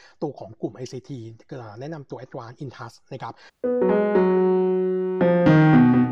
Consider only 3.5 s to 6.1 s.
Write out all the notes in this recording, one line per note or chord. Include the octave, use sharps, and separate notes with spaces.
B3
F#3
G#3
F#3
F3
D#3
B2
B2